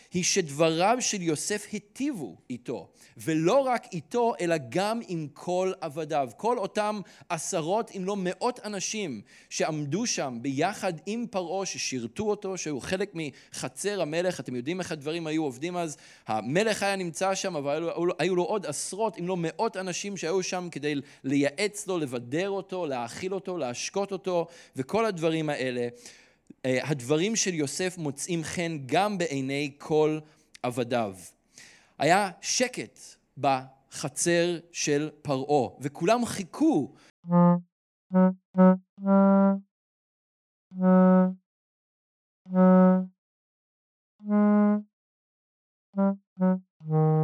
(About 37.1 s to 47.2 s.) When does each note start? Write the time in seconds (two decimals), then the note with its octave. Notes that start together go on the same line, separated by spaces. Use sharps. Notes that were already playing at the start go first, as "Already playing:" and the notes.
37.27 F3
38.14 F#3
38.57 F#3
39.00 G3
40.74 F#3
42.48 F#3
44.22 G#3
45.96 G3
46.40 F#3
46.83 D#3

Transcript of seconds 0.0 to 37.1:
היא שדבריו של יוסף היטיבו איתו, ולא רק איתו אלא גם עם כל עבדיו. כל אותם עשרות אם לא מאות אנשים שעמדו שם ביחד עם פרעה, ששירתו אותו, שהוא חלק מחצר המלך, אתם יודעים איך הדברים היו עובדים אז, המלך היה נמצא שם, אבל היו, לו עוד עשרות אם לא מאות אנשים שהיו שם כדי לייעץ לו, לבדר אותו, להאכיל אותו, להשקות אותו, וכל הדברים האלה, אה, הדברים של יוסף מוצאים חן גם בעיני כל עבדיו. היה שקט בחצר של פרעה, וכולם חיכו